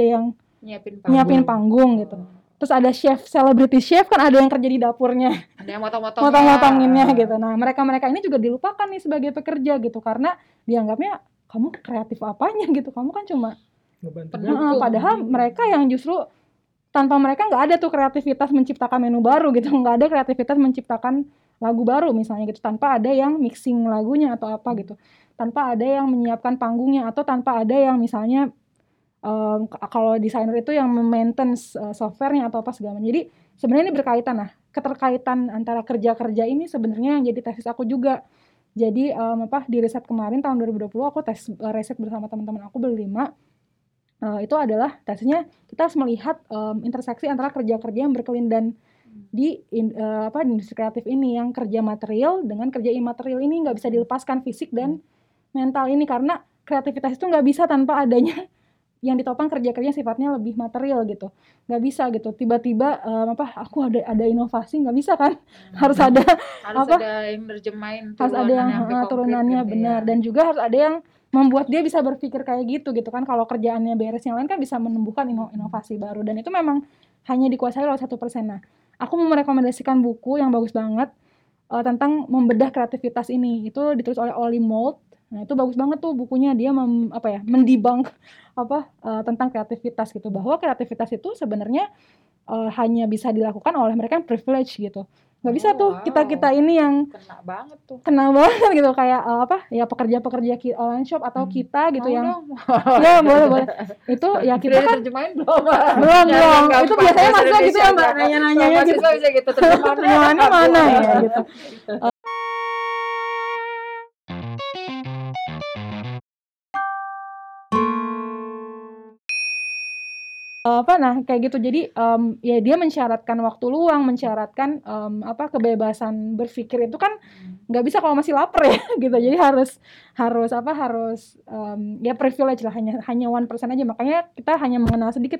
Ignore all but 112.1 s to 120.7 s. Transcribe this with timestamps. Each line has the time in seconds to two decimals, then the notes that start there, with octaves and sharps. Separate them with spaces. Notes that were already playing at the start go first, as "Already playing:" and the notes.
112.26 A#4 C#6
114.30 F2
114.43 A#2
114.59 C#5
114.75 F#4
114.89 C4
115.05 C3
115.35 F#5
115.48 D#2
115.61 D5
115.76 G#2
115.92 G#2
116.04 B2
116.74 G5 D6 G6
117.72 A3 A#3 C6 C#6
119.29 D#7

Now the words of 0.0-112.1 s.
yang nyiapin panggung. nyiapin panggung gitu. Terus ada chef, celebrity chef kan ada yang kerja di dapurnya ada yang motong-motong motong-motonginnya gitu. Nah, mereka-mereka ini juga dilupakan nih sebagai pekerja gitu karena dianggapnya kamu kreatif apanya gitu. Kamu kan cuma. Heeh, padahal mereka yang justru tanpa mereka nggak ada tuh kreativitas menciptakan menu baru gitu, nggak ada kreativitas menciptakan lagu baru misalnya gitu tanpa ada yang mixing lagunya atau apa gitu, tanpa ada yang menyiapkan panggungnya atau tanpa ada yang misalnya k- kalau desainer itu yang maintenance eh, softwarenya atau apa segala macam. Jadi sebenarnya ini berkaitan nah keterkaitan antara kerja-kerja ini sebenarnya yang jadi tesis aku juga. Jadi em, apa di riset kemarin tahun 2020 aku tes eh, riset bersama teman-teman aku berlima Eh, itu adalah tesisnya kita harus melihat em, interseksi antara kerja-kerja yang berkelindan di in- eh, apa industri kreatif ini yang kerja material dengan kerja imaterial ini nggak bisa dilepaskan fisik dan mental ini karena kreativitas itu nggak bisa tanpa adanya yang ditopang kerja-kerja sifatnya lebih material gitu. Nggak bisa gitu. Tiba-tiba em, apa aku ada ada inovasi nggak bisa kan? Harus ada harus apa? ada yang nerjemahin harus ada yang uh, konkret turunannya gitu benar. Ya. dan juga harus ada yang membuat dia bisa berpikir kayak gitu gitu kan. Kalau kerjaannya beres yang lain kan bisa menumbuhkan ino- inovasi baru. Dan itu memang hanya dikuasai oleh satu persen. Nah aku mau merekomendasikan buku yang bagus banget uh, tentang membedah kreativitas ini. Itu ditulis oleh Oli Mold nah itu bagus banget tuh bukunya. Dia mem, apa ya mendibang apa uh, tentang kreativitas gitu. Bahwa kreativitas itu sebenarnya uh, hanya bisa dilakukan oleh mereka yang privilege gitu nggak bisa Oh, tuh wow. kita kita ini yang Kena banget tuh. kenal banget gitu kayak eh, apa ya pekerja-pekerja ki- online shop atau Hmm. kita gitu Mau yang dong. ya boleh boleh itu ya kita Sudah kan diterjemahin belum? belum belum itu biasanya mahasiswa gitu ya mbak aja. nanya-nanya Kalau gitu bisa gitu terjemahannya. mana ya gitu Eh,